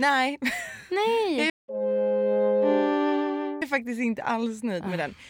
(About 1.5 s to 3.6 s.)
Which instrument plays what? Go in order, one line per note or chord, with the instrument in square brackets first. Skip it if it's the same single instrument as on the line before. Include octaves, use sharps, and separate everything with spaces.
[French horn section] G#3 C5
[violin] D4 G4